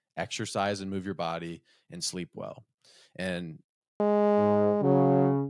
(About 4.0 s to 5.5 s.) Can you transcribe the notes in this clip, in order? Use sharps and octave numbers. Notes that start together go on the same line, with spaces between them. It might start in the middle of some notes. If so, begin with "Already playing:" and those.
Already playing: G#3
G#2
C#3 F#3